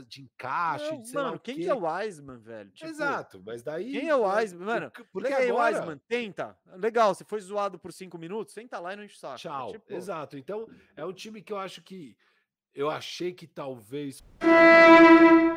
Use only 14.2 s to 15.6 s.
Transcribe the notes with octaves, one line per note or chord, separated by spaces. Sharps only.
E4